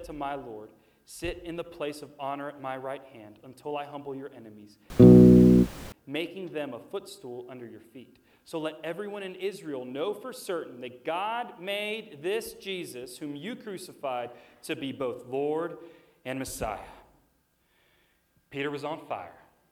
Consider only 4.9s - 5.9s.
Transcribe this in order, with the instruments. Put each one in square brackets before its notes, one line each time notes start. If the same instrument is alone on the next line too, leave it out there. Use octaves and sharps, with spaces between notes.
[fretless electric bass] B1 B2